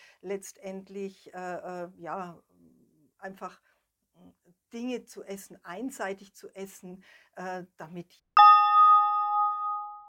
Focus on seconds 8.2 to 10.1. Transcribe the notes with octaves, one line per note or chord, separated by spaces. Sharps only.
G#5 D#6